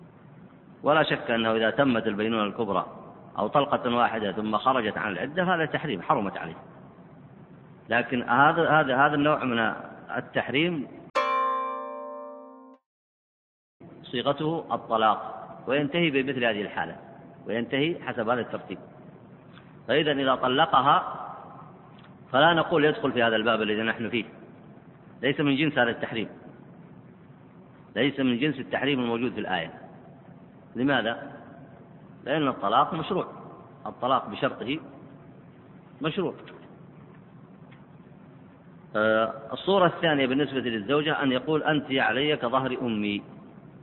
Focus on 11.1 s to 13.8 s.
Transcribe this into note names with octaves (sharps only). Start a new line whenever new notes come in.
A#3 C4 D5 C#6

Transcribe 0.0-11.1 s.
ولا شك أنه إذا تمت البينونة الكبرى أو طلقة واحدة ثم خرجت عن العدة هذا تحريم حرمت عليه. لكن هذا هذا هذا النوع من التحريم